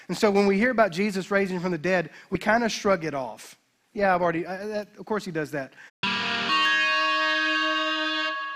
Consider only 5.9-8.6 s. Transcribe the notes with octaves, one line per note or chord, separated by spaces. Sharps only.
G3 A#3
D#4 C#6 F7
G#6